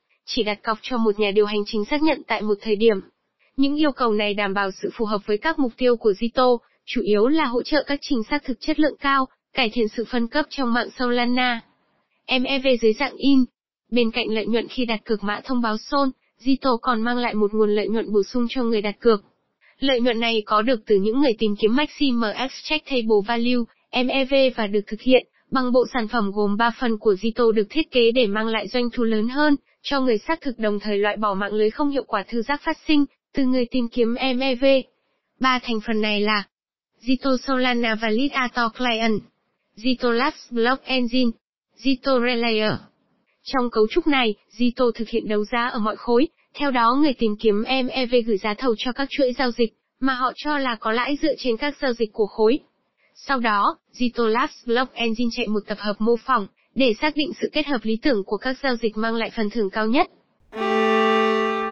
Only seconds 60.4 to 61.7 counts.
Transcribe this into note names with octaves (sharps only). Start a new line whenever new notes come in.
A3 G4